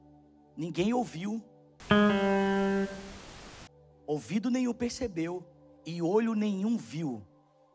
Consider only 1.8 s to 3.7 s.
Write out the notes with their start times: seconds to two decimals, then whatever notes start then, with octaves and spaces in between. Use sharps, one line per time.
1.91 G#3
2.10 G3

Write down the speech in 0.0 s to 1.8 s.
ninguém ouviu,